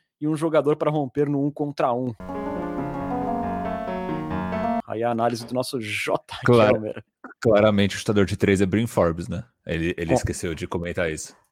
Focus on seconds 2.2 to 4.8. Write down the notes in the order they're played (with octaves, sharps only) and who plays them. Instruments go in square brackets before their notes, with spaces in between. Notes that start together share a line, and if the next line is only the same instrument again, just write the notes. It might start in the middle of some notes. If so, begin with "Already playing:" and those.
Already playing: [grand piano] F#2
[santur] C#4
[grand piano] G#3
[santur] D4
[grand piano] F3
[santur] D4
[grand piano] C#3 [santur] C#4
[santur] C#4
[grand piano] F#2
[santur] B3
[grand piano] G#3
[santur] A#3
[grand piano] F#2
A3
F#3
D#3
F#2
A3
[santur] A#3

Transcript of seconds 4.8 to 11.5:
Aí a análise do nosso J. Claro, Kelmer. Claramente o chutador de três é Brin Forbes, né? Ele, ele esqueceu de comentar isso.